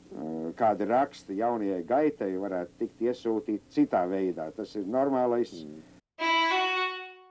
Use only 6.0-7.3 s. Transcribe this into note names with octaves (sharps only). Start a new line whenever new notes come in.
E4
F#4